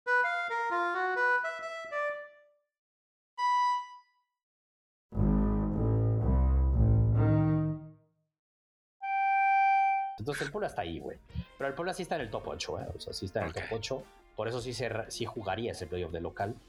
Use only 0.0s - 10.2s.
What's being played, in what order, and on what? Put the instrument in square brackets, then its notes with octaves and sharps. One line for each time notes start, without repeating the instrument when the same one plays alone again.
[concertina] B4
F5
A#4
F4
F#4
B4
E5
E5
D5
[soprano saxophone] B5
[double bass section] G#1
A1
C2
A1
D#3
[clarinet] G5